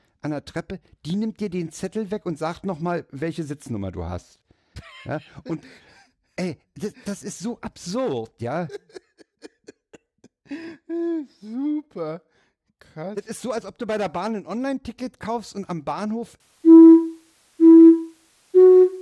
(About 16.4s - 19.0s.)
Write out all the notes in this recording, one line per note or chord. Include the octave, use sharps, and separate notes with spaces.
E4
E4
F#4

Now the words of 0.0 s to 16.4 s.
an der Treppe, die nimmt dir den Zettel weg und sagt nochmal, welche Sitznummer du hast. Ja, und, ey, das, das ist so absurd, ja. Super. Krass. Das ist so, als ob du bei der Bahn ein Online-Ticket kaufst und am Bahnhof